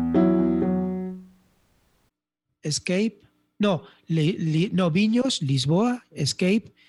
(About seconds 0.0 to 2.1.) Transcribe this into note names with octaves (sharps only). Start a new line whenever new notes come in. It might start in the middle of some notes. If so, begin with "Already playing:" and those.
Already playing: E2
F#3 E4
E2
F#3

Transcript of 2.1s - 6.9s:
Escape, no, Li- Li- no, Viños, Lisboa, Escape